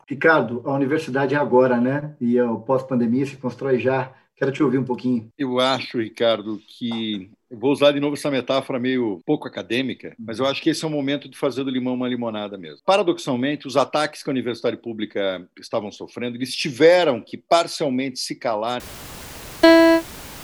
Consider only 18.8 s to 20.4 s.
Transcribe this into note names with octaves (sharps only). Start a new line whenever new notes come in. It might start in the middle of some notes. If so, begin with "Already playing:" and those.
E4